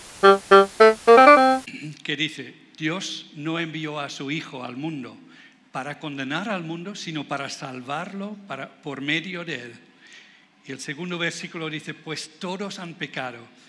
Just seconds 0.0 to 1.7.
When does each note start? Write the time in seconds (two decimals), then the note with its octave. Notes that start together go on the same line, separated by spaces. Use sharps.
0.23 G3
0.51 G3
0.80 A3
1.08 A#3
1.17 C4
1.27 D4
1.36 C4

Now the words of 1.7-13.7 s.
que dice, Dios no envió a su Hijo al mundo para condenar al mundo, sino para salvarlo para, por medio de él. Y el segundo versículo dice, pues todos han pecado